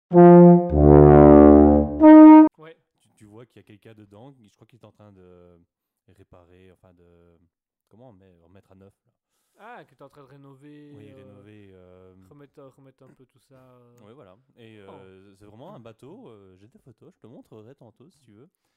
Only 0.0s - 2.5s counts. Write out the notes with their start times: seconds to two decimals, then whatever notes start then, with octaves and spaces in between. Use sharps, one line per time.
0.14 F3
0.72 D2
2.03 D#4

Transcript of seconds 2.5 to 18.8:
Ouais. Tu, tu vois qu'il y a quelqu'un dedans. qui- Je crois qu'il est en train de réparer, enfin de comment mais remettre à neuf. Là. Ah, que t'es en train de rénover. Oui, euh, rénover. euh, Remettre, remettre un peu tout ça. euh. Oui, voilà. Et Oh. euh, c'est vraiment un bateau. euh, J'ai des photos, je te montrerai tantôt si tu veux.